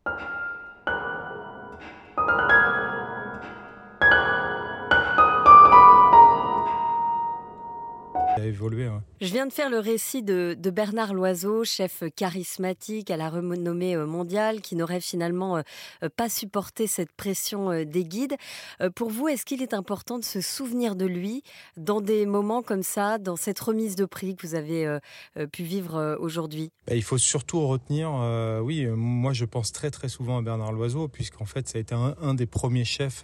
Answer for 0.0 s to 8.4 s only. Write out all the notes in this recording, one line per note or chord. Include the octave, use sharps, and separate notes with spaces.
F6
F#6
D#6
F6
F#6
G#6
G#6
F#6
F#6
D#6
D6
D6
B5
A#5
F#5